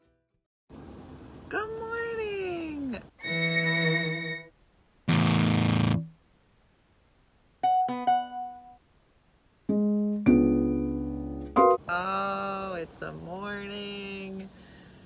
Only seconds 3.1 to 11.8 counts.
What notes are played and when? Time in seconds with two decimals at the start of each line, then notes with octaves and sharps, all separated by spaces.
3.25 E3 A#6 C#7
5.09 E2 A2
7.63 F#5
7.88 B3
8.07 F#5
9.69 G#3
10.26 C#2 B3 D4 D7
11.56 F#4 A#4 B4 F5 C6 D#6